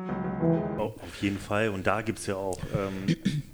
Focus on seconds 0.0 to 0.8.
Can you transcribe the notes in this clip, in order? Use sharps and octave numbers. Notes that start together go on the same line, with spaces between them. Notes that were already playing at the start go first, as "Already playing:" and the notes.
Already playing: F#3
C#2
C#2
D#2 E3
G#3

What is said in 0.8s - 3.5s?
Oh, auf jeden Fall. Und da gibt es ja auch ähm,